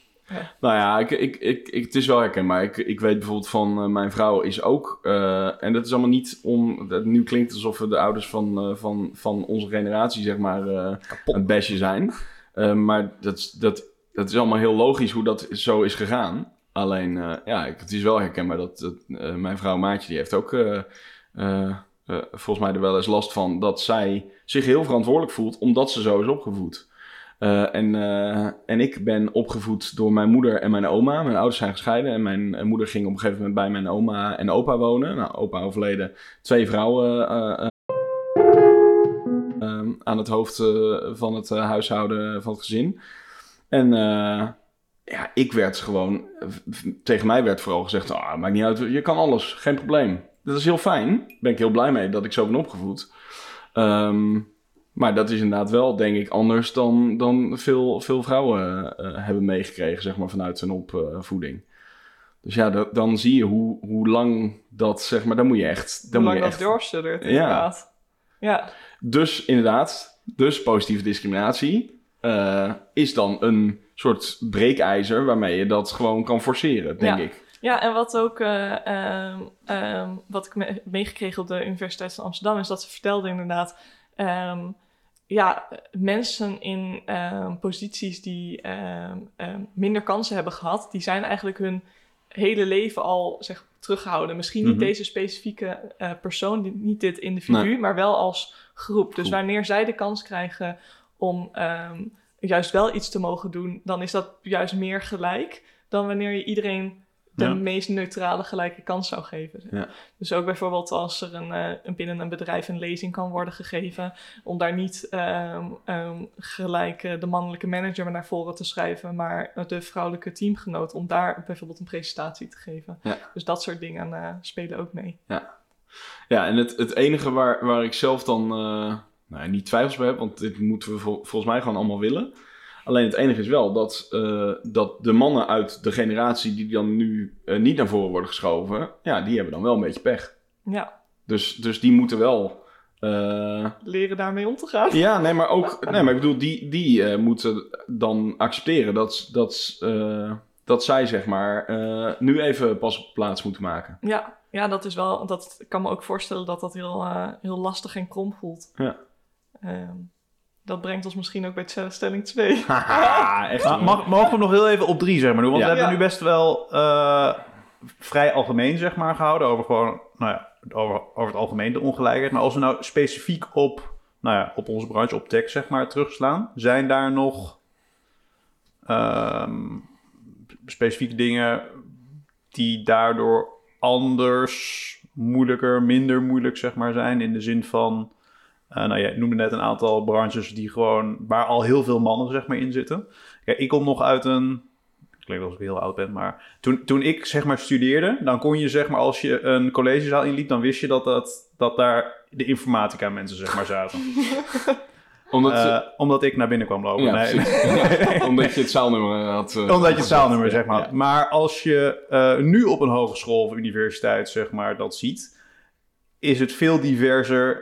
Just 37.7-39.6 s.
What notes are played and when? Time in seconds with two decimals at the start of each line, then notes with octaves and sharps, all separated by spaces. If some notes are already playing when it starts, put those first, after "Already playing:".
37.89 C5
38.36 F4 F#4 G#4 A4 F5
38.56 F4 G#4 G#5
39.26 B3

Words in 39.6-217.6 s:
aan het hoofd van het huishouden van het gezin. En ja, ik werd gewoon, tegen mij werd vooral gezegd, ah, maakt niet uit, je kan alles, geen probleem. Dat is heel fijn, ben ik heel blij mee dat ik zo ben opgevoed. Ehm, maar dat is inderdaad wel, denk ik, anders dan, dan veel, veel vrouwen eh, hebben meegekregen, zeg maar, vanuit hun opvoeding. Dus ja, dat- dan zie je hoe, hoe lang dat, zeg maar, dan moet je echt... Dan Hoe moet lang je dat echt doorstuddert, inderdaad. Ja. dus inderdaad, dus positieve discriminatie eh, is dan een soort breekijzer waarmee je dat gewoon kan forceren, denk Ja. ik. Ja, en wat ook, eh, ehm, ehm, wat ik me- meegekregen op de Universiteit van Amsterdam, is dat ze vertelde inderdaad, ehm, ja, mensen in ehm, posities die ehm, ehm, minder kansen hebben gehad, die zijn eigenlijk hun hele leven al zeg, teruggehouden. Misschien niet Mhm. deze specifieke eh, persoon, die- niet dit individu, Nee. maar wel als groep. Dus wanneer zij de kans krijgen om juist wel iets te mogen doen, dan is dat juist meer gelijk dan wanneer je iedereen de Ja. meest neutrale gelijke kans zou geven. Ja. Dus ook bijvoorbeeld als er een, eh, een- binnen een bedrijf een lezing kan worden gegeven, om daar niet ehm, gelijk eh, de mannelijke manager maar naar voren te schrijven, maar de vrouwelijke teamgenoot, om daar bijvoorbeeld een presentatie te geven. Ja. Dus dat soort dingen eh, spelen ook mee. Ja, en het, het enige waar, waar ik zelf dan nou, ja, niet twijfels bij heb, want dit moeten we vol- volgens mij gewoon allemaal willen. Alleen het enige is wel dat, eh, dat de mannen uit de generatie die dan nu eh, niet naar voren worden geschoven, ja, die hebben dan wel een beetje pech. Ja, Dus, dus die moeten wel. eh, leren daarmee om te gaan. ja, nee, maar ook. Nee, maar ik bedoel, die, die moeten dan accepteren dat, dat, dat zij, zeg maar, nu even pas op plaats moeten maken. Ja, ja dat is wel. Dat, ik kan me ook voorstellen dat dat heel, heel lastig en krom voelt. Ja. Ehm, dat brengt ons misschien ook bij st- stelling 2. Haha, echt. Maar mag, mogen we nog heel even op drie, zeg maar, doen? Want Ja. we hebben Ja. nu best wel eh, vrij algemeen, zeg maar, gehouden over gewoon, nou ja, over, over het algemeen de ongelijkheid. Maar als we nou specifiek op, nou ja, op onze branche, op tech, zeg maar, terugslaan, zijn daar nog ehm, specifieke dingen die daardoor anders, moeilijker, minder moeilijk, zeg maar, zijn? In de zin van, nou ja, ik noemde net een aantal branches die gewoon, waar al heel veel mannen, zeg maar, in zitten. Kijk, ik kom nog uit een. Ik klinkt alsof ik heel oud ben, maar toen, toen ik zeg maar studeerde, dan kon je zeg maar als je een collegezaal inliep, dan wist je dat, dat, dat daar de informatica mensen zeg maar zaten. Omdat, Eh, omdat ik naar binnen kwam lopen. ja, nee, omdat je het zaalnummer had. eh, Omdat je het zaalnummer, zeg maar. Ja. Maar als je eh, nu op een hogeschool of universiteit, zeg maar, dat ziet, is het veel diverser.